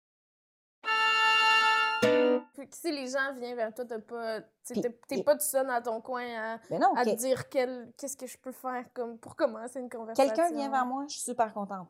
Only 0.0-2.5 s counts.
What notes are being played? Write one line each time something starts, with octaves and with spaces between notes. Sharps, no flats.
A4 A5 F6
B3 D4 D#4